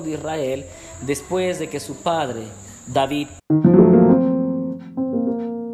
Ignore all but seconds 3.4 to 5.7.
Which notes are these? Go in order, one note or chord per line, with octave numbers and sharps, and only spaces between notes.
D#3
F3
F#3
A3
A#3
C4
C4
A#3
A#3